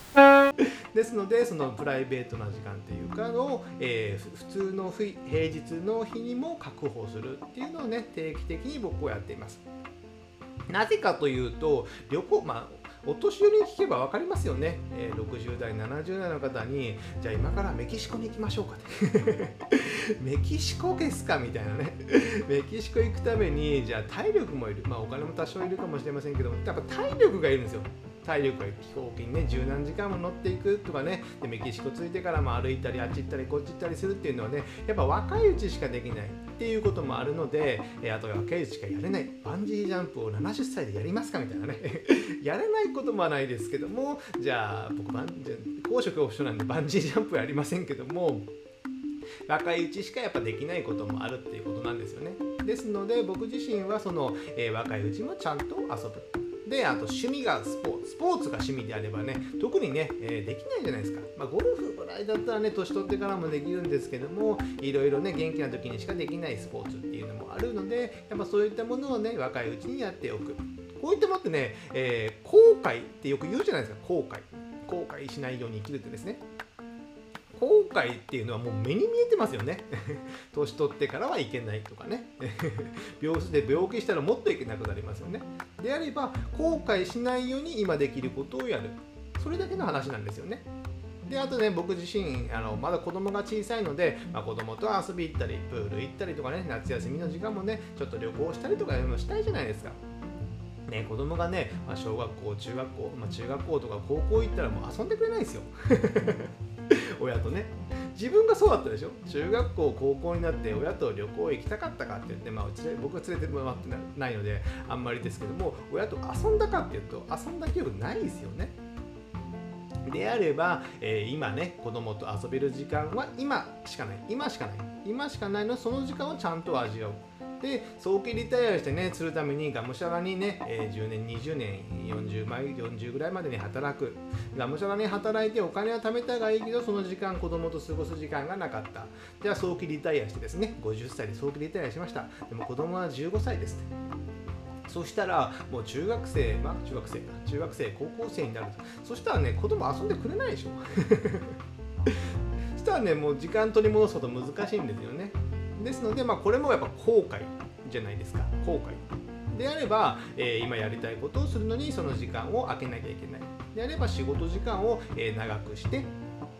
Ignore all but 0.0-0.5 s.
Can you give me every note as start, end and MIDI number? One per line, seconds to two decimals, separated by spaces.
0.16 0.48 61